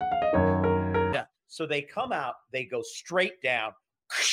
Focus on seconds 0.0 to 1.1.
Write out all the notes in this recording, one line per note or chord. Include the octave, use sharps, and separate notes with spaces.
F#5
F5
D#5
F#2 D#3 C#5
A#4
A#4